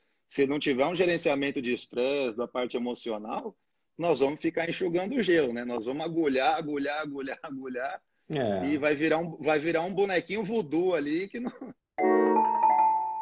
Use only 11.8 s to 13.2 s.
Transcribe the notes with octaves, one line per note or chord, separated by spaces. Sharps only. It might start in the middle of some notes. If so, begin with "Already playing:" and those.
A2 A3 D#4 F#4 A#4 F#5
A#5
A5
A#5
A#5
A5
F#5
A5